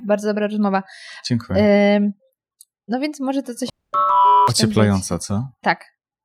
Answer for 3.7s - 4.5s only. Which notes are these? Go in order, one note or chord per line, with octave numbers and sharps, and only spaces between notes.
D5 C#6 E6
B5 D6
G#4 B5 D6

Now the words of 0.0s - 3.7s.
bardzo dobra rozmowa. dziękuję. Ym, no więc może to coś.